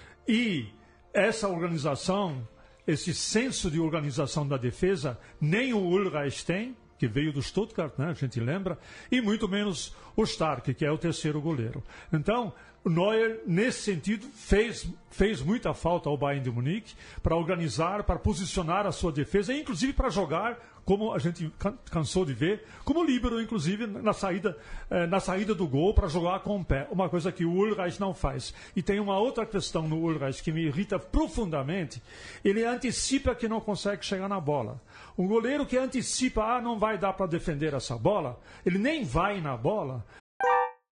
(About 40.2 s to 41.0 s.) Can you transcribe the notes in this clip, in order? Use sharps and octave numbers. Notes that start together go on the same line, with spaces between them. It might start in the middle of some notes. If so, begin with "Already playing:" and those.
B4 G5 A5 A#5 D6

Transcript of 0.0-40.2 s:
e essa organização, esse senso de organização da defesa, nem o Ulreich tem, que veio do Stuttgart, né, a gente lembra, e muito menos o Stark, que é o terceiro goleiro. Então, Neuer, nesse sentido, fez, fez muita falta ao Bayern de Munique para organizar, para posicionar a sua defesa, inclusive para jogar, como a gente cansou de ver, como líbero, inclusive, na saída, eh, na saída do gol, para jogar com o pé. Uma coisa que o Ulreich não faz. E tem uma outra questão no Ulreich que me irrita profundamente. Ele antecipa que não consegue chegar na bola. Um goleiro que antecipa, ah, não vai dar para defender essa bola, ele nem vai na bola.